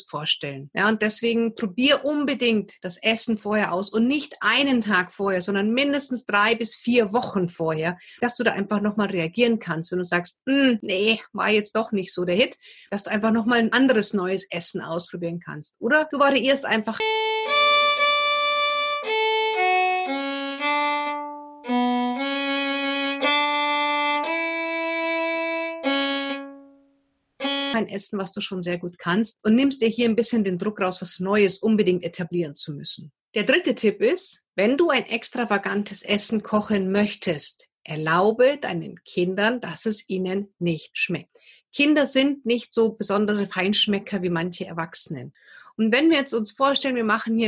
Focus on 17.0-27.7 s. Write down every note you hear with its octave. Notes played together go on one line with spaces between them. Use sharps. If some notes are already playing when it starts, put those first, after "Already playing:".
Already playing: A4
D5
D5
A4
F#4
C#4
D4
B3
C#4
D4
E4
C#4
C#4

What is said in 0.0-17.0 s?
vorstellen. Ja, und deswegen probier unbedingt das Essen vorher aus und nicht einen Tag vorher, sondern mindestens drei bis vier Wochen vorher, dass du da einfach nochmal reagieren kannst, wenn du sagst, hm, nee, war jetzt doch nicht so der Hit, dass du einfach nochmal ein anderes neues Essen ausprobieren kannst. Oder du variierst einfach